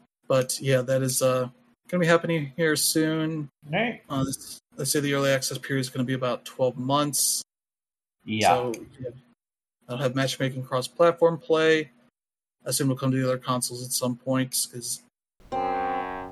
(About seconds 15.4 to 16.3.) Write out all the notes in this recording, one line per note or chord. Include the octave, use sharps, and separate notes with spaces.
F#2 C4